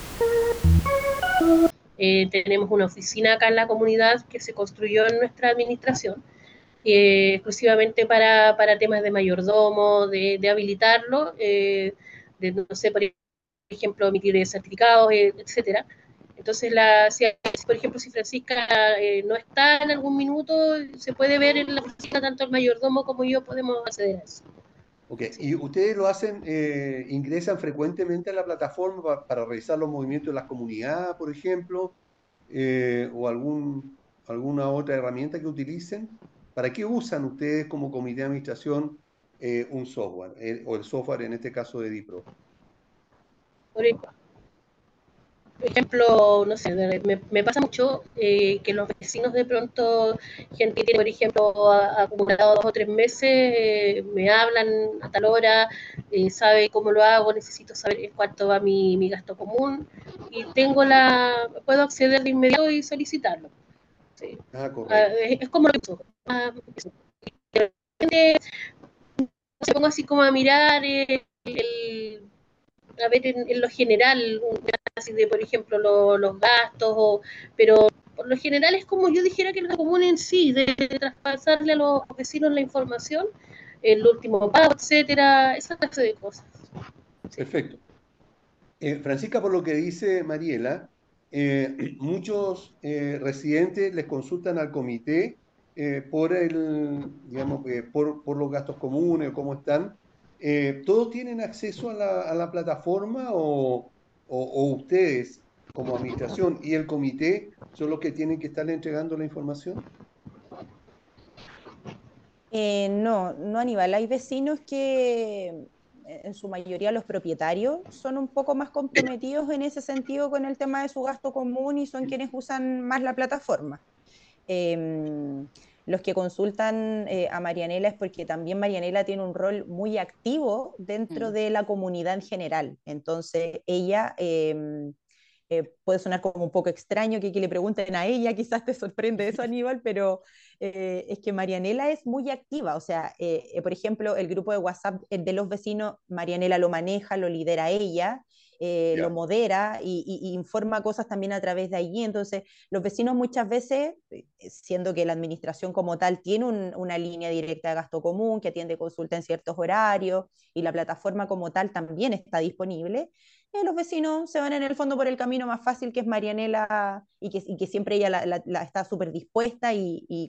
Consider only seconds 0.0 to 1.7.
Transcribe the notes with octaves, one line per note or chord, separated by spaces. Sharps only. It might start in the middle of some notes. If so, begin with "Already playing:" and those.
A#4
E2
C#5
F#5
E4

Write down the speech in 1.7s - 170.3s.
eh, tenemos una oficina acá en la comunidad que se construyó en nuestra administración, exclusivamente para, para, temas de mayordomo, de, de habilitarlo, de, no sé, por ejemplo, emitir certificados, etcétera entonces, la, si, por ejemplo, si Francisca eh, no está en algún minuto, se puede ver en la oficina, tanto el mayordomo como yo podemos acceder a eso. Ok, ¿y ustedes lo hacen, eh, ingresan frecuentemente a la plataforma para, revisar los movimientos de las comunidades, por ejemplo, eh, o algún, alguna otra herramienta que utilicen? ¿Para qué usan ustedes como comité de administración un software, o el software en este caso de DIPRO? Por ejemplo, ejemplo, no sé, me, me pasa mucho eh, que los vecinos de pronto, gente que tiene, por ejemplo, ha- acumulado dos o tres meses, eh, me hablan a tal hora, eh, sabe cómo lo hago, necesito saber en cuánto va mi, mi gasto común y tengo la, puedo acceder de inmediato y solicitarlo. Sí. Ah, Ah, es, es como lo que. Ah, se pongo así como a mirar el, a ver en, en lo general, un- así de por ejemplo lo- los gastos, o, pero por lo general es como yo dijera que gasto común en sí, de, de traspasarle a los vecinos la información, el último pago, etcétera, esa clase de cosas. Perfecto. Eh, Francisca, por lo que dice Mariela, eh, muchos eh, residentes les consultan al comité eh, por el, digamos, eh, por, por los gastos comunes, cómo están. Eh, ¿todos tienen acceso a la, plataforma o, ustedes, como administración y el comité, son los que tienen que estarle entregando la información? Eh, no, no Aníbal, hay vecinos que eh, en su mayoría los propietarios son un poco más comprometidos en ese sentido con el tema de su gasto común y son quienes usan más la plataforma. Eh, los que consultan eh, a Marianela es porque también Marianela tiene un rol muy activo dentro Mm. de la comunidad en general. Entonces, ella eh, eh, puede sonar como un poco extraño que, que le pregunten a ella, quizás te sorprende eso, Aníbal, pero eh, es que Marianela es muy activa. O sea, eh, por ejemplo, el grupo de WhatsApp de los vecinos, Marianela lo maneja, lo lidera ella. Eh, lo modera y, y- y informa cosas también a través de allí. Entonces, los vecinos muchas veces, eh, siendo que la administración como tal tiene un- una línea directa de gasto común que atiende consulta en ciertos horarios y la plataforma como tal también está disponible, eh, los vecinos se van en el fondo por el camino más fácil que es Marianela y que, y que siempre ella la, la- la está súper dispuesta y, y